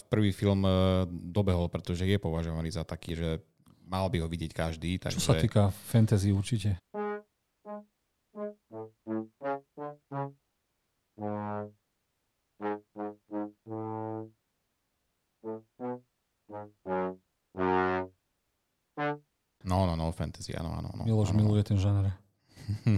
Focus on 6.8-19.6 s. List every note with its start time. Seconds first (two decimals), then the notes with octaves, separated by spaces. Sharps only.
6.94 G#3
7.65 G#3
8.35 G#3
8.71 A2
9.07 A2
9.42 C#3
9.77 D3
10.12 C#3
11.19 G#2
12.60 G#2
12.96 G#2
13.31 G#2
13.67 A2
15.43 A2
15.80 B2
16.50 G#2
16.85 F#2
17.56 F#2
18.98 D3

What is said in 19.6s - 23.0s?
No, no, no, fantasy, áno, áno. No, Miloš áno. miluje ten žáner.